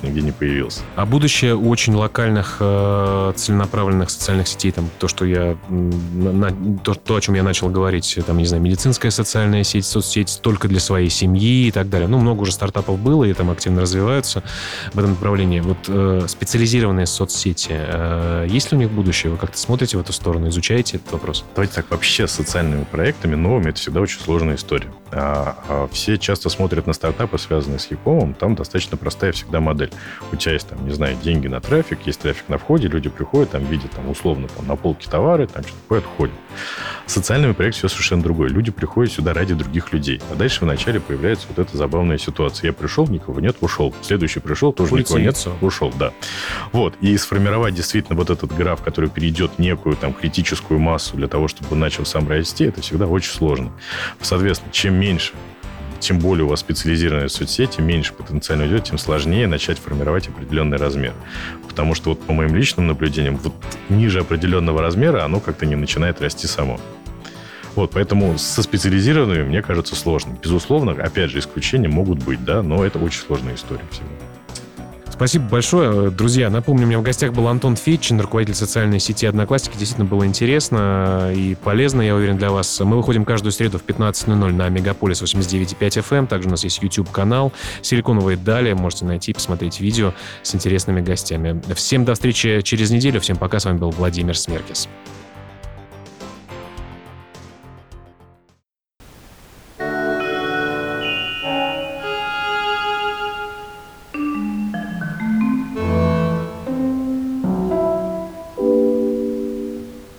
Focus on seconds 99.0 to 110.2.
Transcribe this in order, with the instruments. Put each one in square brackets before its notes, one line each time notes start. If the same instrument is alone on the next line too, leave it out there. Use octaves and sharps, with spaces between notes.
[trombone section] D3 D#3 A3 [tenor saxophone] F#4 [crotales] A#6
[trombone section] A1 A2 D3 [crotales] E6 F#6 D#7
[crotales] D#7 F7 F#7
[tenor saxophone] D#3 [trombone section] C#4
[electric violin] G#4 F6
[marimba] D4
G#3
F3
D#3
A3
C4
[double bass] F2 E3 [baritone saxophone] A3
[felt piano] C4
B1
E4
[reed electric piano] A#3 D4 G4 B4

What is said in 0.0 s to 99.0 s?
нигде не появился. А будущее очень локальных э, целенаправленных социальных сетей, там, то, что я, на, то, то, о чем я начал говорить, там, не знаю, медицина медицинская социальная сеть, соцсеть только для своей семьи и так далее. Ну, много уже стартапов было, и там активно развиваются в этом направлении. Вот э, специализированные соцсети, э, есть ли у них будущее? Вы как-то смотрите в эту сторону, изучаете этот вопрос? Давайте так, вообще с социальными проектами новыми это всегда очень сложная история. А, а все часто смотрят на стартапы, связанные с Якомом, там достаточно простая всегда модель. У тебя есть, там, не знаю, деньги на трафик, есть трафик на входе, люди приходят, там видят, там, условно, там, на полке товары, там что-то ходят, ходят. С социальными проектами все совершенно другое. Люди приходит сюда ради других людей. А дальше вначале появляется вот эта забавная ситуация. Я пришел, никого нет, ушел. Следующий пришел, тоже Пульти никого нет, ушел, да. Вот. И сформировать действительно вот этот граф, который перейдет некую там критическую массу для того, чтобы он начал сам расти, это всегда очень сложно. Соответственно, чем меньше тем более у вас специализированные соцсети, меньше потенциально идет, тем сложнее начать формировать определенный размер. Потому что вот по моим личным наблюдениям, вот ниже определенного размера оно как-то не начинает расти само. Вот, поэтому со специализированными, мне кажется, сложно. Безусловно, опять же, исключения могут быть, да, но это очень сложная история всего. Спасибо большое. Друзья, напомню, у меня в гостях был Антон Фетчин, руководитель социальной сети «Одноклассники». Действительно было интересно и полезно, я уверен, для вас. Мы выходим каждую среду в 15.00 на Мегаполис 89.5 FM. Эм. Также у нас есть YouTube-канал «Силиконовые дали». Можете найти, посмотреть видео с интересными гостями. Всем до встречи через неделю. Всем пока. С вами был Владимир Смеркис.